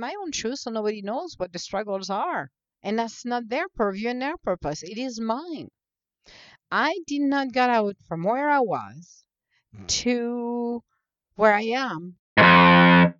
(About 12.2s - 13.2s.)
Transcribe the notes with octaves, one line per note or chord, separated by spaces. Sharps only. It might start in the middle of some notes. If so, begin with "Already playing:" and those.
F2 G#2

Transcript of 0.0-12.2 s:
my own shoes, so nobody knows what the struggles are. And that's not their purview and their purpose. It is mine. I did not get out from where I was hmm. to where I am